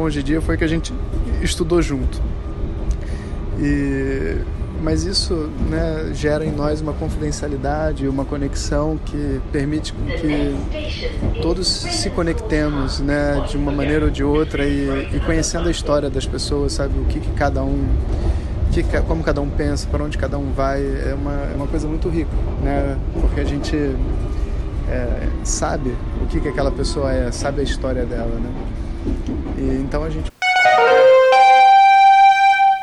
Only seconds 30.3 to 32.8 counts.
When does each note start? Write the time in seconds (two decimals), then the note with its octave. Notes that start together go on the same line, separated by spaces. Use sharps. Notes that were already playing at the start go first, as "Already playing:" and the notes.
30.42 F#5
30.56 F#5
30.65 D#5
30.78 A#4
30.87 C5
31.32 G5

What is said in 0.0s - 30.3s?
hoje em dia foi que a gente estudou junto. E mas isso né, gera em nós uma confidencialidade, uma conexão que permite que todos se conectemos né, de uma maneira ou de outra e, e conhecendo a história das pessoas, sabe o que, que cada um, que, como cada um pensa, para onde cada um vai, é uma, é uma coisa muito rica, né, porque a gente é, sabe o que, que aquela pessoa é, sabe a história dela, né. E, então a gente